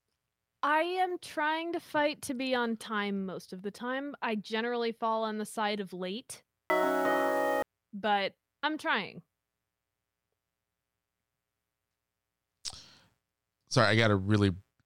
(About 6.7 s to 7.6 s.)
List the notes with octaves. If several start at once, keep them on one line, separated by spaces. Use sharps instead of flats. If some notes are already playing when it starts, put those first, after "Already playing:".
Already playing: F#3 D#4 E5 F#5
C#4
E3 D#5
C#4